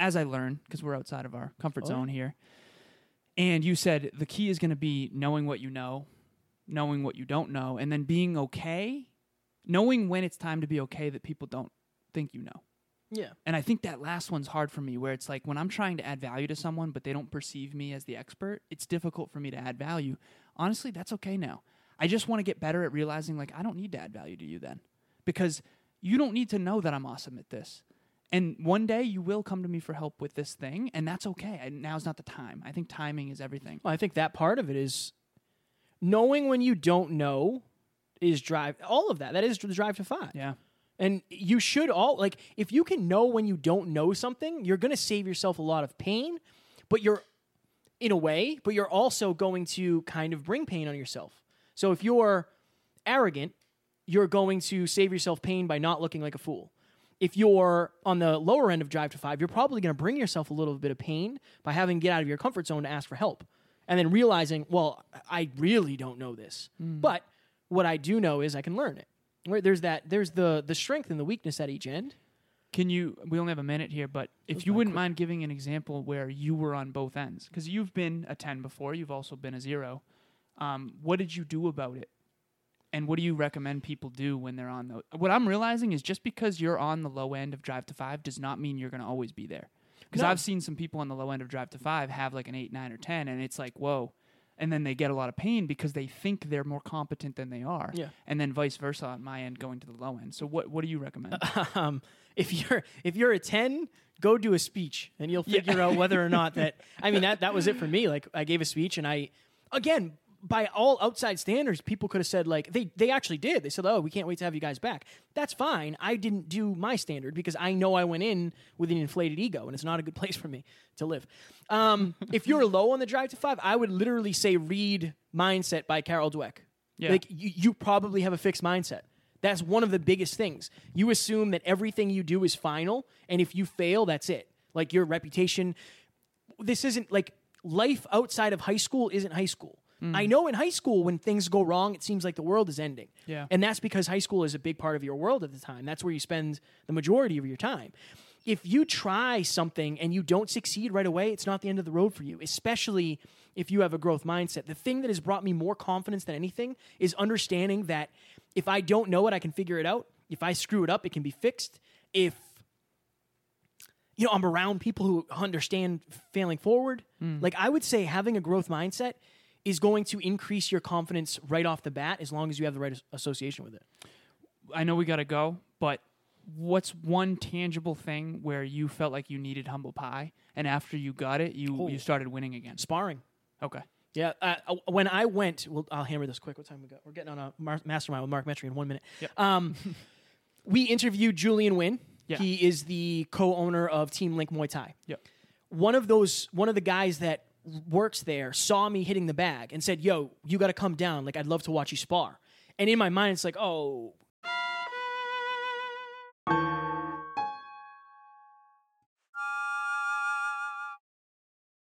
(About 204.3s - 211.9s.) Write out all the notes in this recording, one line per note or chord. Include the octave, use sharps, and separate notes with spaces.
F5 B5
B4
D#2 E3 A5 C#6 G6
G#5
G#5 D6 F6